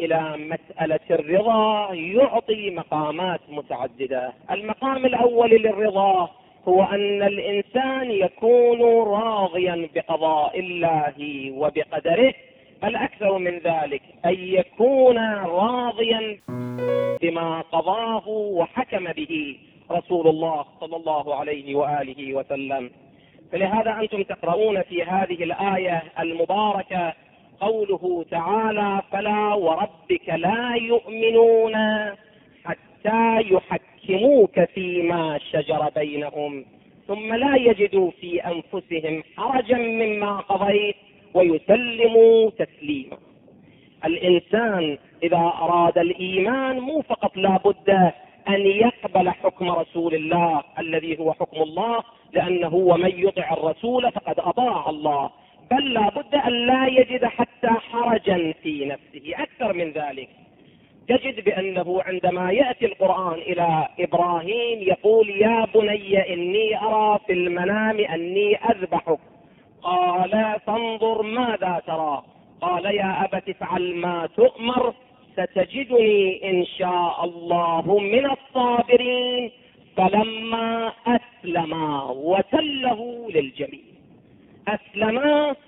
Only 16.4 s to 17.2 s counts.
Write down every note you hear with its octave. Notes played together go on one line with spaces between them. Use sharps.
B2
B4
C#5
B4